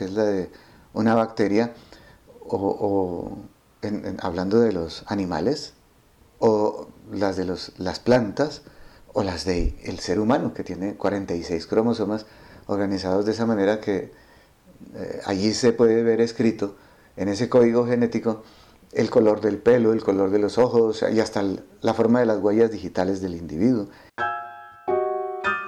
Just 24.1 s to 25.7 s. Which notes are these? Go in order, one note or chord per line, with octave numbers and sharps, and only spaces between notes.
F5 G#5 E6 G6 G#6
F#4 G4 D#5
D6 D#6 F6 G6 A6 D#7